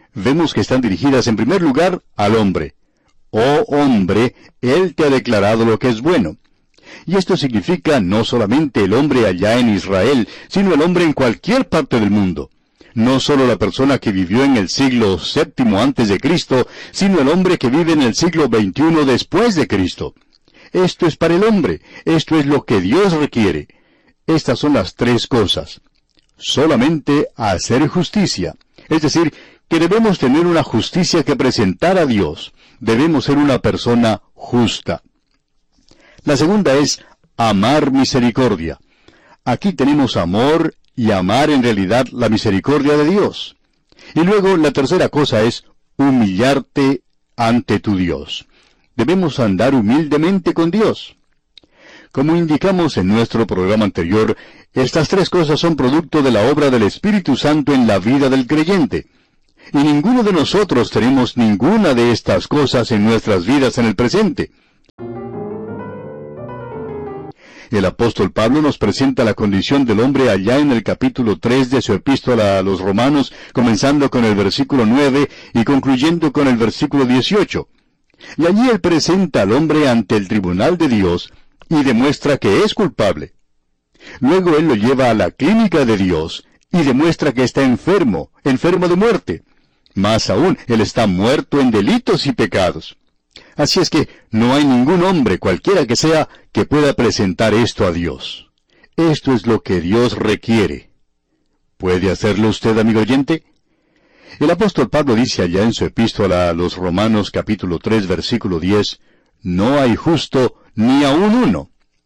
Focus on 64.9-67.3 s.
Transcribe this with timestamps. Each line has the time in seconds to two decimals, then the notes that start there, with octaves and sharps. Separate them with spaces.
64.98 B1 A#2 F4
65.15 G4
65.33 A1 G#2 E3 G#4
65.50 A4
65.68 G#1 G2 D3 A#4
65.79 B4
65.91 C5
66.02 D2 D3
66.37 B1 D5
66.40 B2
66.48 B4
66.60 A#4
66.71 F1 D#2 D3 A4
66.89 G#4
67.06 D#3 G4